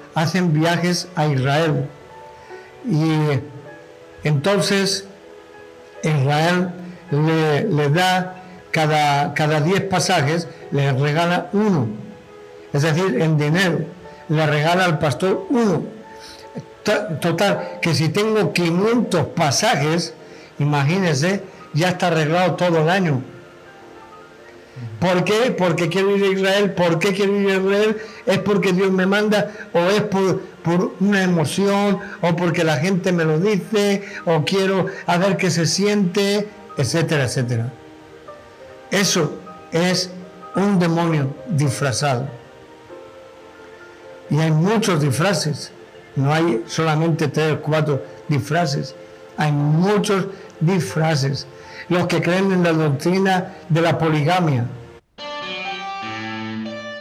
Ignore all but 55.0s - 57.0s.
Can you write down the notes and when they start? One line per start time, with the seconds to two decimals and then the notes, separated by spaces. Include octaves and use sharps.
55.19 D4
55.42 F#3
55.65 G4
56.02 A2
56.66 D5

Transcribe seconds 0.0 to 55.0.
hacen viajes a Israel. Y entonces Israel le, da cada, cada 10 pasajes, le regala uno, es decir, en dinero le regala al pastor uno. Total, que si tengo 500 pasajes, imagínense, ya está arreglado todo el año. ¿Por qué? Porque quiero ir a Israel. ¿Por qué quiero ir a Israel? ¿Es porque Dios me manda o es por, una emoción o porque la gente me lo dice o quiero a ver qué se siente, etcétera, etcétera? Eso es un demonio disfrazado. Y hay muchos disfraces, no hay solamente tres o cuatro disfraces, hay muchos disfraces. Los que creen en la doctrina de la poligamia,